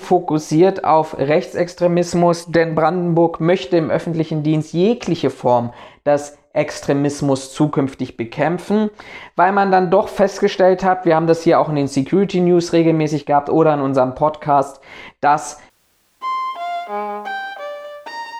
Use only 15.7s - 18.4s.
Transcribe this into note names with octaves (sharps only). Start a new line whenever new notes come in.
C6
F5
G#3
G5
D5
A#5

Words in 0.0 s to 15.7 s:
fokussiert auf Rechtsextremismus, denn Brandenburg möchte im öffentlichen Dienst jegliche Form des Extremismus zukünftig bekämpfen, weil man dann doch festgestellt hat, wir haben das hier auch in den Security News regelmäßig gehabt oder in unserem Podcast, dass